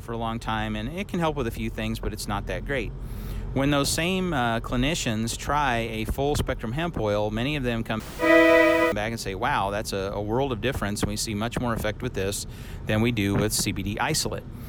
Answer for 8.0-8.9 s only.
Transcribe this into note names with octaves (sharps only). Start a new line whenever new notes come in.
E4 B4 D#5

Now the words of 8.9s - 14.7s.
back and say, wow, that's a, a world of difference. We see much more effect with this than we do with CBD isolate.